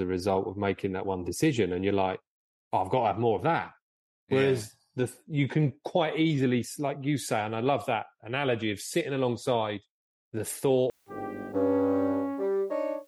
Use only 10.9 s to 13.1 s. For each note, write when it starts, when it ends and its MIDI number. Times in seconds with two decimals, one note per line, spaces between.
11.10 11.49 31
11.10 11.49 44
11.10 11.49 67
11.54 12.21 43
11.54 12.47 61
12.38 12.63 55
12.70 12.95 62
12.70 12.95 63
12.70 12.95 73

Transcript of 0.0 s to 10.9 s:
a result of making that one decision, and you're like, oh, I've got to have more of that. Whereas yeah. the you can quite easily, like you say, and I love that analogy of sitting alongside the thought